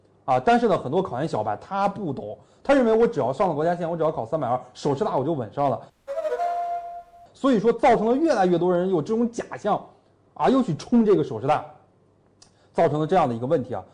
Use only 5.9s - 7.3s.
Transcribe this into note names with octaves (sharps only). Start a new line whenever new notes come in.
C#5
E5
D#5
B4
F5